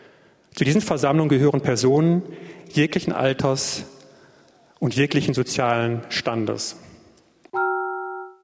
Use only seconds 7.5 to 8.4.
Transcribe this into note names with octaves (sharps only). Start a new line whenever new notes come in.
F#4 G5 A#5 E6 F6